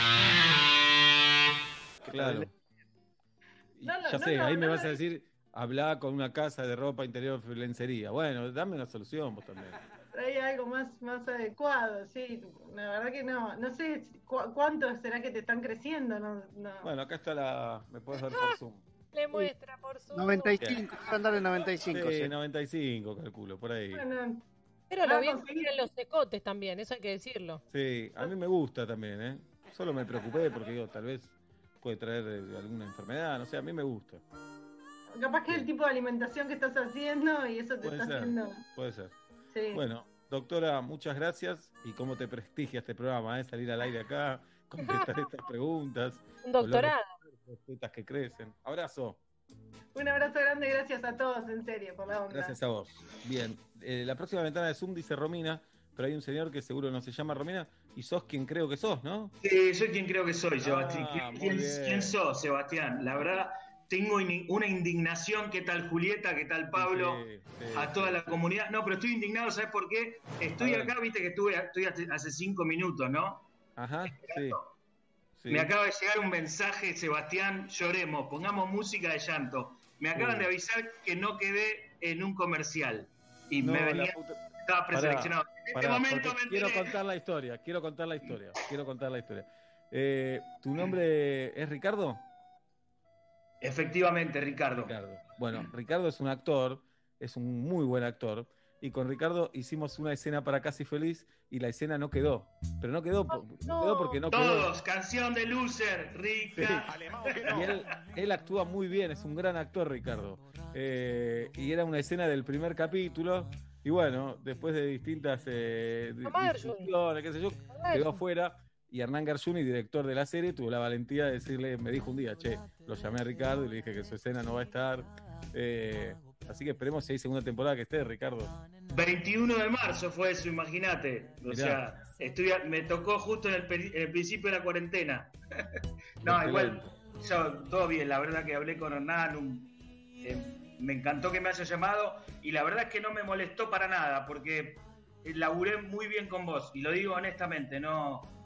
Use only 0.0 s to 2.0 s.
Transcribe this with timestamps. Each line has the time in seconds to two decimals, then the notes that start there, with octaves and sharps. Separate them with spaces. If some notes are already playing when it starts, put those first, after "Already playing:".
Already playing: A#2
0.17 G3
0.29 F3
0.40 E3
0.51 D3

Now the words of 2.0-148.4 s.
que Claro. No, no, ya no, sé, no, ahí me no, vas a decir, habla con una casa de ropa interior lencería. Bueno, dame una solución vos también. Hay algo más, más adecuado, sí. La verdad que no. No sé cu- cuánto será que te están creciendo. No, no. Bueno, acá está la. Me puedes ver por Zoom. Le muestra por su. 95, estándar de 95. Sí, sí. 95, calculo, por ahí. Bueno, Pero lo bien en los secotes también, eso hay que decirlo. Sí, a mí me gusta también, ¿eh? Solo me preocupé porque digo, tal vez puede traer eh, alguna enfermedad, no sé, a mí me gusta. capaz que es el tipo de alimentación que estás haciendo y eso te Puede está ser. haciendo. Puede ser. Sí. Bueno, doctora, muchas gracias y cómo te prestigia este programa, ¿eh? Salir al aire acá, contestar estas preguntas. Un doctorado. Que crecen. Abrazo. Un abrazo grande, gracias a todos, en serio, por la onda. Gracias a vos. Bien, eh, la próxima ventana de Zoom dice Romina, pero hay un señor que seguro no se llama Romina y sos quien creo que sos, ¿no? Sí, soy quien creo que soy, Sebastián. Ah, ¿Quién, muy quién- bien. quién sos, Sebastián? La verdad, tengo una indignación, ¿qué tal Julieta? ¿Qué tal Pablo? Sí, sí, a toda la comunidad. No, pero estoy indignado, ¿sabes por qué? Estoy acá, viste que estuve, estoy hace, cinco minutos, ¿no? Ajá, sí. Sí. Me acaba de llegar un mensaje, Sebastián, lloremos, pongamos música de llanto. Me acaban de avisar que no quedé en un comercial. Y No, me venía, puta- estaba Pará, preseleccionado. En este pará, momento me quiero contar la historia, quiero contar la historia, quiero contar la historia. Eh, ¿Tu nombre es Ricardo? Efectivamente, Ricardo. Ricardo. Bueno, Ricardo es un actor, es un muy buen actor, y con Ricardo hicimos una escena para Casi Feliz y la escena no quedó. Pero no quedó, no quedó porque no quedó. Todos, canción de loser, rica. Y él, él actúa muy bien, es un gran actor, Ricardo. Eh, y era una escena del primer capítulo. Y bueno, después de distintas eh, discusiones, qué sé yo, quedó afuera. Y Hernán Garzuni, director de la serie, tuvo la valentía de decirle, me dijo un día, che, lo llamé a Ricardo y le dije que su escena no va a estar. Eh, así que esperemos si hay segunda temporada que esté, Ricardo. 21 de marzo fue eso, imagínate. O Mirá. sea, estoy me tocó justo en el, peri- en el principio de la cuarentena. no, igual, yo, todo bien. La verdad que hablé con Hernán, un- eh, me encantó que me haya llamado y la verdad es que no me molestó para nada porque eh, laburé muy bien con vos y lo digo honestamente, no,